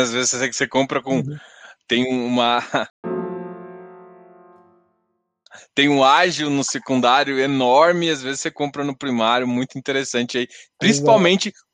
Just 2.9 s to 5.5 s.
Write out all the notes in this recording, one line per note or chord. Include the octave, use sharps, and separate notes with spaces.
F3 F#3 A3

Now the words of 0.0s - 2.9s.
Às vezes você compra com uhum tem uma